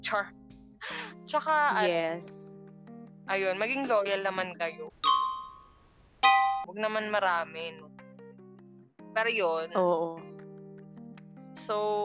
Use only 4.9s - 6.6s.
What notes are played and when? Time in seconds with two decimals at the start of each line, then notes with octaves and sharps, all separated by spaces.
5.04 C6 C#6 D#6
6.23 G5 C6 D#6 B6 D#7